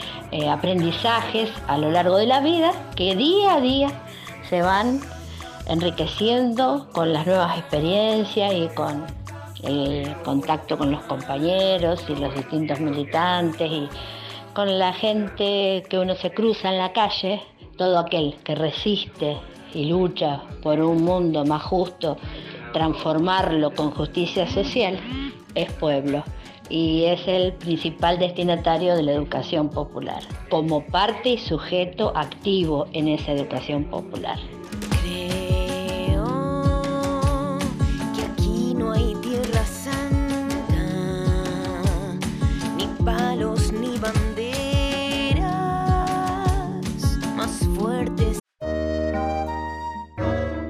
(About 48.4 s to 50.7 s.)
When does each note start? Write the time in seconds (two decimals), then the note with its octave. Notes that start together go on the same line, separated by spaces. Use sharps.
48.61 D#2 D#5
49.14 G#3 G5
49.47 A#5
50.18 D#2 G#2 E4 C#5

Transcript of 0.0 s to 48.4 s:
eh, aprendizajes a lo largo de la vida que día a día se van enriqueciendo con las nuevas experiencias y con el contacto con los compañeros y los distintos militantes y con la gente que uno se cruza en la calle, todo aquel que resiste y lucha por un mundo más justo, transformarlo con justicia social, es pueblo y es el principal destinatario de la educación popular, como parte y sujeto activo en esa educación popular. Creo que aquí no hay tierra santa, ni palos ni banderas